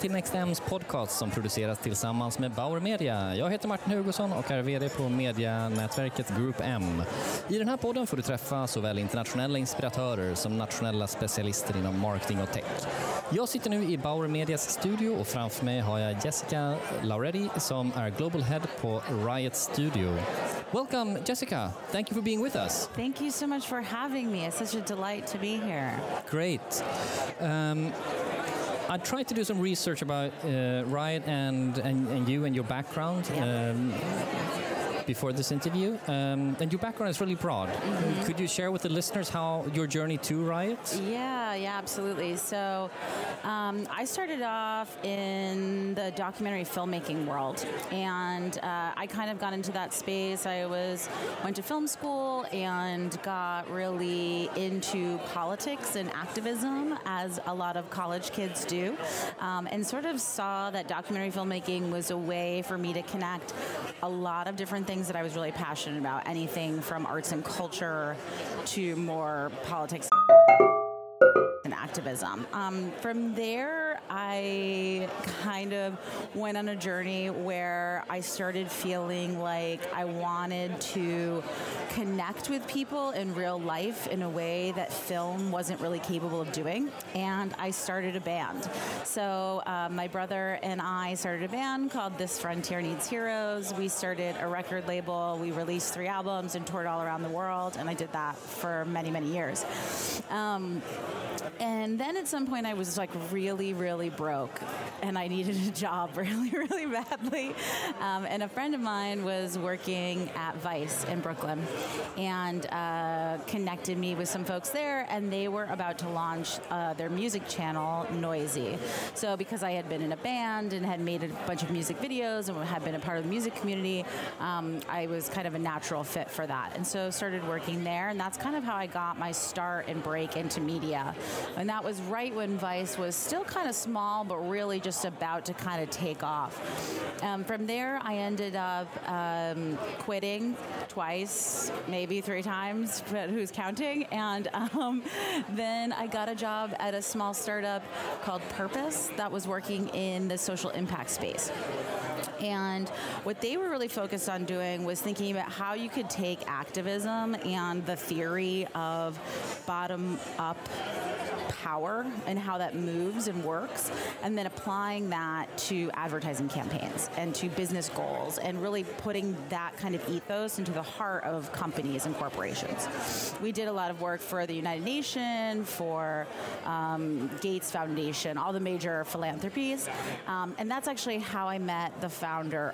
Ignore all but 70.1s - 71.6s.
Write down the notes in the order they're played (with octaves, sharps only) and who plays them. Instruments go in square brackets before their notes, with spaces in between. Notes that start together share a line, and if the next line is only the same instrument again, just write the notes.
[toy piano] D#6
E5
G5
G#4
C5
A4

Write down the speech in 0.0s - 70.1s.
till NextMs podcast som produceras tillsammans med Bauer Media. Jag heter Martin Hugosson och är VD på medianätverket Group M. I den här podden får du träffa såväl internationella inspiratörer som nationella specialister inom marketing och tech. Jag sitter nu i Bauer Medias studio och framför mig har jag Jessica Lauretti som är Global Head på RYOT Studio. Welcome Jessica, thank you for being with us. Thank you so much for having me. It's such a delight to be here. Great. Um, I tried to do some research about uh, RYOT and, and, and you and your background. Yeah. Um, before this interview, um, and your background is really broad. Mm-hmm. Could you share with the listeners how your journey to RYOT? Yeah, yeah, absolutely. So, um, I started off in the documentary filmmaking world, and uh, I kind of got into that space. I was went to film school and got really into politics and activism, as a lot of college kids do, um, and sort of saw that documentary filmmaking was a way for me to connect a lot of different things that I was really passionate about. Anything from arts and culture to more politics